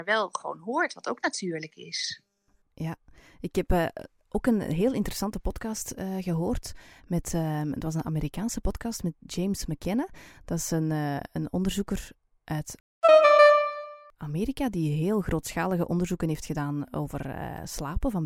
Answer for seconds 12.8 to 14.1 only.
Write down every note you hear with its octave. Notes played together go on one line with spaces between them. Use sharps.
E5
D#5
D5
D5